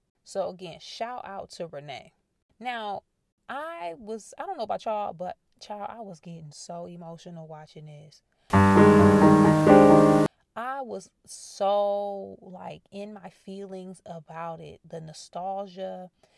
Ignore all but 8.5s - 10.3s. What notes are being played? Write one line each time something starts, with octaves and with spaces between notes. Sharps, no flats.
G2
D#3 G#3
G2
D#3 G#3
D#3
G#3 D4 G4 C5
D#3